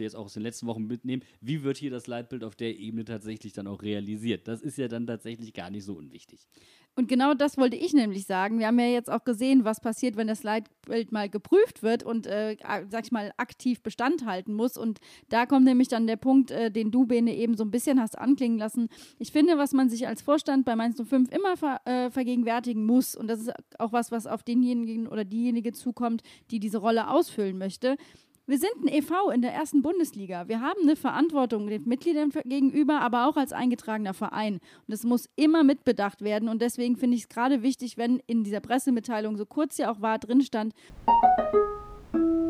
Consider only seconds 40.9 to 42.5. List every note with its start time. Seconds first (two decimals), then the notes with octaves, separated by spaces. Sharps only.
41.08 A#5
41.23 F#5
41.38 D#5
41.53 G#4
42.14 E4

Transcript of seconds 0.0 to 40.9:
wir jetzt auch aus den letzten Wochen mitnehmen, wie wird hier das Leitbild auf der Ebene tatsächlich dann auch realisiert? Das ist ja dann tatsächlich gar nicht so unwichtig. Und genau das wollte ich nämlich sagen. Wir haben ja jetzt auch gesehen, was passiert, wenn das Leitbild mal geprüft wird und, äh, sag ich mal, aktiv Bestand halten muss. Und da kommt nämlich dann der Punkt, äh, den du, Bene, eben so ein bisschen hast anklingen lassen. Ich finde, was man sich als Vorstand bei Mainz 05 immer ver äh, vergegenwärtigen muss, und das ist auch was, was auf denjenigen oder diejenige zukommt, die diese Rolle ausfüllen möchte. Wir sind ein e.V. in der ersten Bundesliga. Wir haben eine Verantwortung den Mitgliedern gegenüber, aber auch als eingetragener Verein. Und das muss immer mitbedacht werden. Und deswegen finde ich es gerade wichtig, wenn in dieser Pressemitteilung, so kurz ja auch war, drin stand,